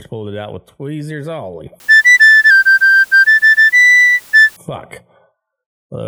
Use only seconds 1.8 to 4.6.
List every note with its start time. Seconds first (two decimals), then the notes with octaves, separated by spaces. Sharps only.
1.89 A6
2.05 B6
2.20 A6
2.44 A6
2.50 G6
2.65 G6
2.81 G6
3.12 G6
3.26 A6
3.42 A6
3.57 A6
3.73 B6
4.34 A6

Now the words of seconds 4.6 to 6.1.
fuck. Well,